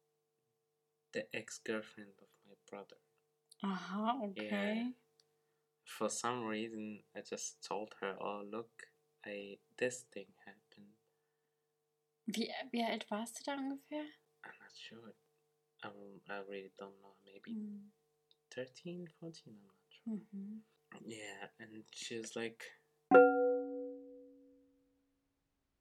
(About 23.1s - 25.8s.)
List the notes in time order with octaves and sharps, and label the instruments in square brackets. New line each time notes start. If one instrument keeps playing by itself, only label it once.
[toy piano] C#4 B4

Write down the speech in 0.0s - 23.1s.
the ex-girlfriend of my brother Aha, okay. for some reason i just told her oh look i this thing happened Wie, wie alt warst du da ungefähr? i'm not sure i, I really don't know maybe Mhm. 13 14 i'm not sure Mhm. yeah and she was like